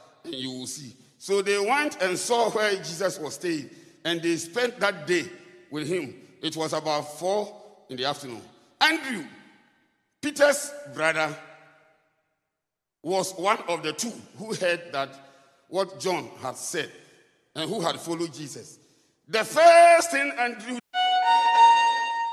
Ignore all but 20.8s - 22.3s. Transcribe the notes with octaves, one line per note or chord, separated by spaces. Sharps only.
F#5
A#5
A#5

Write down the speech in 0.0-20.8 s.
and you will see. So they went and saw where Jesus was staying, and they spent that day with him. It was about four in the afternoon. Andrew, Peter's brother, was one of the two who heard that what John had said and who had followed Jesus. The first thing Andrew